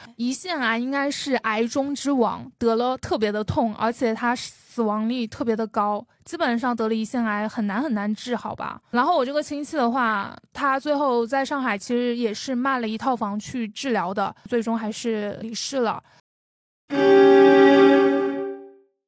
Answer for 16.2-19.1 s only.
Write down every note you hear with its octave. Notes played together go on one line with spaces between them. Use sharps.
C#4 G4